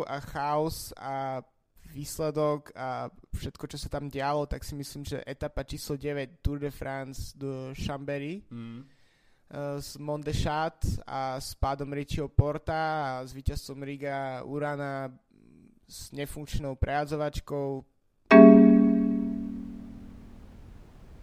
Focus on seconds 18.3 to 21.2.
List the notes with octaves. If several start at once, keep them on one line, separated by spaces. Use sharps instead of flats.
G3 A#3 C#4 G4 G#4 E5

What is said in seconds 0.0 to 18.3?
a chaos a výsledok a všetko, čo sa tam dialo, tak si myslím, že etapa číslo 9 Tour de France do Chambéry mm. s Mondechat a s pádom Richieho Porta a s víťazstvom Riga Urana s nefunkčnou prejadzovačkou.